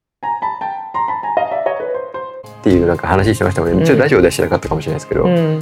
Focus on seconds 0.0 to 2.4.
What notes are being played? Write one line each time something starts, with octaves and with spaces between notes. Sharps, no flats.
G#5 A#5
A5 B5
G5 A5
A#5 C6
A5 B5
G#5 A#5
D#5 F5
D5 E5
C#5 D#5
B4
C5
C5